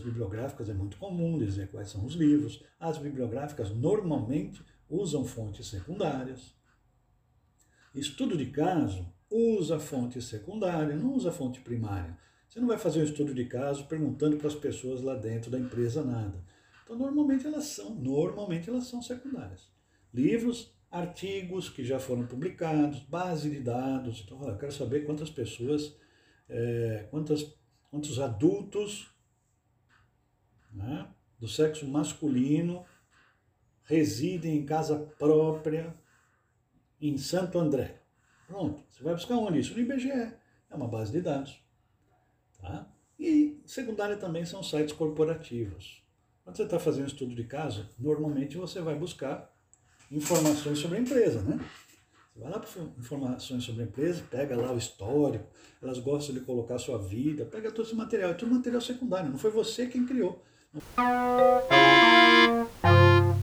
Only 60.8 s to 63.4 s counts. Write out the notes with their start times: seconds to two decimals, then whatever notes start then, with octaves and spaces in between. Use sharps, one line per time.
60.98 B3
61.39 C5 F#5
61.70 C#3 E4 F4 F5
62.02 A#3
62.84 G2 C3 F3 F4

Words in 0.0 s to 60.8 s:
bibliográficas é muito comum dizer quais são os livros. As bibliográficas normalmente usam fontes secundárias. Estudo de caso usa fonte secundária, não usa fonte primária. Você não vai fazer um estudo de caso perguntando para as pessoas lá dentro da empresa nada. Então, normalmente elas são, normalmente elas são secundárias. Livros, artigos que já foram publicados, base de dados. Então, eu quero saber quantas pessoas, é, quantas, quantos adultos né, do sexo masculino residem em casa própria em Santo André. Pronto, você vai buscar onde? Isso no IBGE. É uma base de dados. Tá? E secundária também são sites corporativos. Quando você está fazendo estudo de caso, normalmente você vai buscar informações sobre a empresa, né? Você vai lá para informações sobre a empresa, pega lá o histórico, elas gostam de colocar a sua vida, pega todo esse material, é tudo material secundário, não foi você quem criou, não